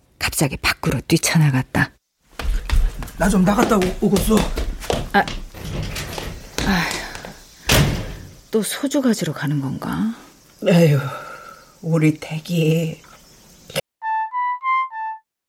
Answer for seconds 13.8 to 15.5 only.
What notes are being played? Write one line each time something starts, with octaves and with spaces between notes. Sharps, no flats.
A5
B5
C6
A5